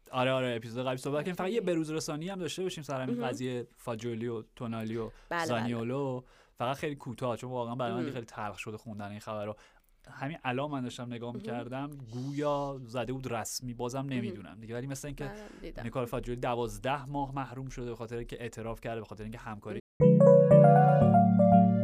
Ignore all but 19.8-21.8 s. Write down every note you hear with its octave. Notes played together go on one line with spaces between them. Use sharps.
D3 F3 G#3 B4
C#5
B4
D3 F3 G#3 D5
F5
F#5
F5
A2 F#3 A3 D5
F5
D5
A2 F#3 A3 F5